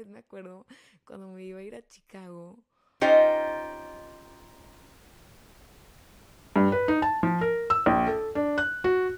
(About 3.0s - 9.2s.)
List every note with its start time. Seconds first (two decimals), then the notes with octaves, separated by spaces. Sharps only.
3.01 C#4 D#4 F4 G4 C5 D#5
6.56 G2
6.72 B4
6.88 D#4
7.02 A5
7.23 F3
7.41 A#4
7.70 E6
7.86 A#1
8.07 A4
8.35 D4
8.58 F#6
8.84 F#4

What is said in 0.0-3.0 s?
vez me acuerdo, cuando me iba a ir a Chicago,